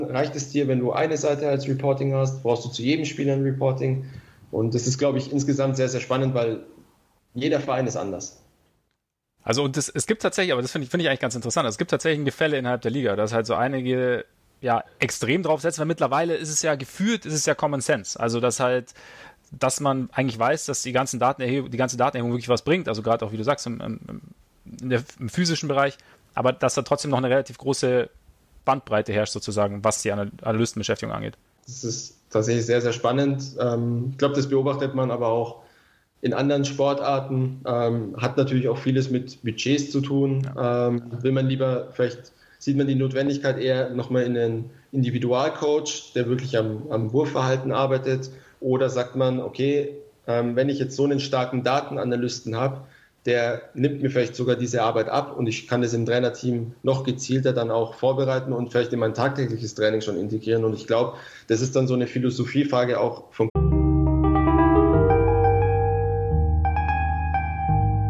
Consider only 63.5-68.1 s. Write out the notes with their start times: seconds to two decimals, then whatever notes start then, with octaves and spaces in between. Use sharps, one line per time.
63.55 C#2 C#3 E3 G4
63.72 D#4
64.07 D#4
64.24 G4
64.35 G4
64.47 E4
64.58 E4
64.75 G#4
64.93 G#1 G2 D#3 A#4
65.10 G5
65.28 G#5
65.44 G5
65.62 G#5
66.31 D#2 D#3
66.65 G5
66.76 G#5
66.89 G#5
67.34 G5
67.69 A#1 G#2 D#3